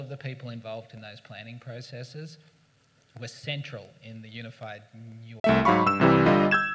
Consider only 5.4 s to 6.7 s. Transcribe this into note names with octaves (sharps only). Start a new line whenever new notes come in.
C2 A3 E5
G#2 F#3 F5 B5 C#6
G2 E6 E7
C2 C3 E3 G3
G1 D3 G3 F4 D#5
E6 G6 G#6 E7